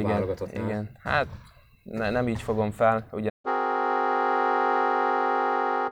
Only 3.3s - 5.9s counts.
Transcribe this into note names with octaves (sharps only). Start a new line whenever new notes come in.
C4 F#4 G#4 A#4